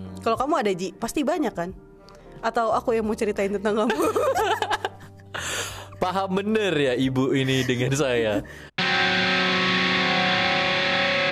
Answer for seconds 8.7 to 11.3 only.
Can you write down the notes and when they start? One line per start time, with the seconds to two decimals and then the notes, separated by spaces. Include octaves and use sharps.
8.79 F#3 C4